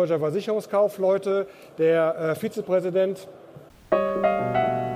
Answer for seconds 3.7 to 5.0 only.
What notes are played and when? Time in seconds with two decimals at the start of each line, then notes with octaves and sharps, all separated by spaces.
3.92 G3 C#5 D#5
4.16 G3
4.23 D#5 F5
4.39 B2
4.54 E5 F#5
4.63 B2